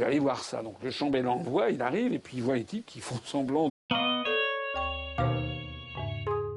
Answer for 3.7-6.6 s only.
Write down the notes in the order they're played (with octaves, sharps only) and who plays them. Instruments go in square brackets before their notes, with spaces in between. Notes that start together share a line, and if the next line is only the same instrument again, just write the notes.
[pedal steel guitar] B3 D#5 [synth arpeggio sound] F5 [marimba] A#5 C#6 D6
[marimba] A4 D5 [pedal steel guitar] C#5
[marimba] D2 G5 C#6
[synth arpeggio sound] D#2 B2 F5 [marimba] C5 D6
[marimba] E2 G#2 C#3
[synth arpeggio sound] G#4 [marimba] C6 D#6